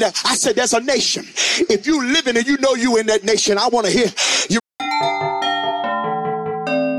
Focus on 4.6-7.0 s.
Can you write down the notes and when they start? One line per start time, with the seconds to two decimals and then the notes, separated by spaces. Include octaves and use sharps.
4.80 D4 G5
4.91 A5
5.01 D3 G5
5.21 D3
5.42 D4 F5
5.63 D3
5.84 A3
6.04 E3
6.25 E3
6.46 E3
6.67 C4 D5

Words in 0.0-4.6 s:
to God. I said there's a nation. If you living and you know you in that nation, I want to hear you